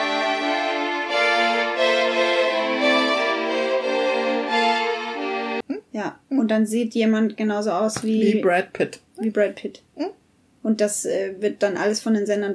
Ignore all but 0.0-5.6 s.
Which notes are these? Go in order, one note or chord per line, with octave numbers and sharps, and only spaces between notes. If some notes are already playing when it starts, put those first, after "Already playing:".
Already playing: A3 D4 G4 E5 G5
D4 F4 A4
A#3 F4 A4 D5 F5
A#3 F4 A4 C5 E5
C5 E5
A3 C4 E4
D5
A#3 E4 G4
C5
A#3 D4 G4 C5
A#3 F4 A4 F5 A5
A#3 D4 G4